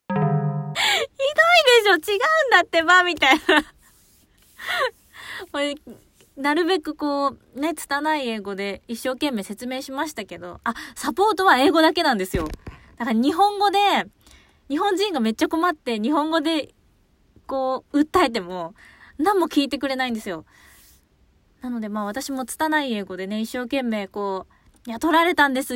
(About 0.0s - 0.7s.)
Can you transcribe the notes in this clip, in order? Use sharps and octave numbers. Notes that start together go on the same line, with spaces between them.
G3
D#3
D3